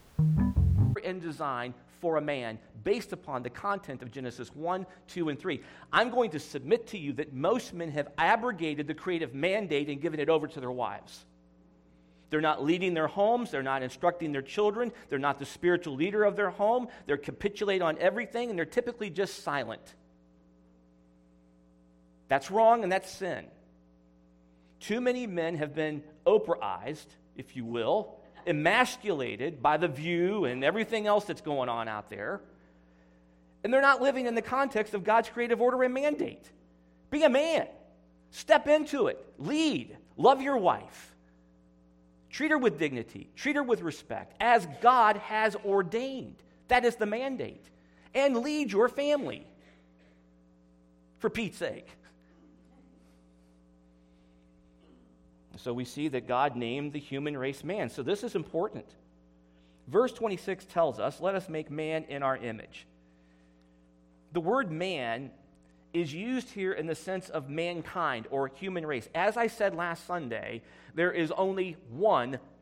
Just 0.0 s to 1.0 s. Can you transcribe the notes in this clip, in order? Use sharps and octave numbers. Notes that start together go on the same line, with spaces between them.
D#3
D1 G3 G#3 B3
C2 F2
G1 G#2 C3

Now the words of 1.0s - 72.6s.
and design for a man based upon the content of Genesis 1, 2, and 3. I'm going to submit to you that most men have abrogated the creative mandate and given it over to their wives. They're not leading their homes. They're not instructing their children. They're not the spiritual leader of their home. They're capitulate on everything, and they're typically just silent. That's wrong, and that's sin. Too many men have been Oprahized, if you will, emasculated by the view and everything else that's going on out there. And they're not living in the context of God's creative order and mandate. Be a man, step into it, lead, love your wife, treat her with dignity, treat her with respect, as God has ordained. That is the mandate. And lead your family, for Pete's sake. So we see that God named the human race man. So this is important. Verse 26 tells us, Let us make man in our image. The word man is used here in the sense of mankind or human race. As I said last Sunday, there is only one